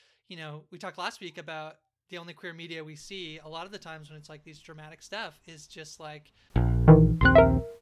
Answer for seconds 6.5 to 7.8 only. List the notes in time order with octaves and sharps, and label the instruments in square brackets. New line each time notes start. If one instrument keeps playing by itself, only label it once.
[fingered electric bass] A#1
[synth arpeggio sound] D#3 E3
[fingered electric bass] A#1 D#2 C4 [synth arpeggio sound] C6 F#6
[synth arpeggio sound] A#4 E5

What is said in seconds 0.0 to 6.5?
you know, we talked last week about the only queer media we see a lot of the times when it's like these dramatic stuff is just like